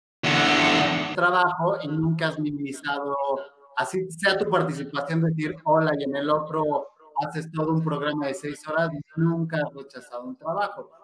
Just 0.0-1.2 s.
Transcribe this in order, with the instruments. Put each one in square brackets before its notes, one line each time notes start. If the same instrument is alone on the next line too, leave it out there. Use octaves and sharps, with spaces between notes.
[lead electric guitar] E2 D3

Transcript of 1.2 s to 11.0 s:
trabajo y nunca has minimizado así sea tu participación, decir hola y en el otro haces todo un programa de seis horas, nunca has rechazado un trabajo.